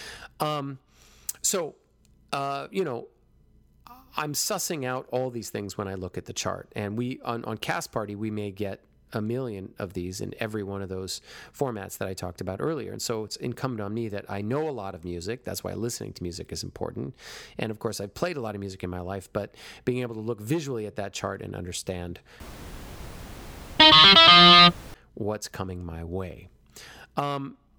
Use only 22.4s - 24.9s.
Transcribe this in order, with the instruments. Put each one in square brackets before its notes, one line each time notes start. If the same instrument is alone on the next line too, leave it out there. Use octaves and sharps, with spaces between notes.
[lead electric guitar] D#4
D#3
G3
E4
F3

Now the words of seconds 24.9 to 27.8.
what's coming my way. Um,